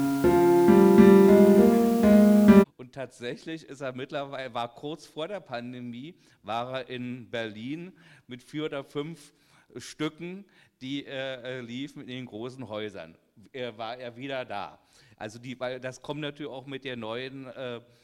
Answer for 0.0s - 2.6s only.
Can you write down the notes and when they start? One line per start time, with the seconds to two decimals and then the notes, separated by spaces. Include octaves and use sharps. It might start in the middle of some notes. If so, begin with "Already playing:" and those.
Already playing: C#3
0.24 F3
0.68 G3
0.98 G3
1.28 G#3
1.58 A#3
2.03 G#3
2.48 G3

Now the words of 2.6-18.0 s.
Und tatsächlich ist er mittlerweile, war kurz vor der Pandemie, war er in Berlin mit vier oder fünf Stücken, die äh, liefen in den großen Häusern. Er war er wieder da. Also die, weil das kommt natürlich auch mit der neuen äh,